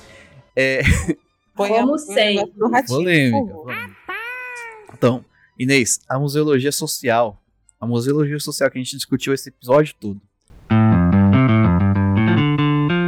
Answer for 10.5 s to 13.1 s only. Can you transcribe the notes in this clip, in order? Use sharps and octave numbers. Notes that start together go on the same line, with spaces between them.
A2
F2
G2
C3
A2
F2
G2
G2
A2
F3
D3
D3
F3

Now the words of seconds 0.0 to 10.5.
É... Como sempre. Polêmica, polêmica. Então, Inês, a museologia social a museologia social que a gente discutiu esse episódio todo.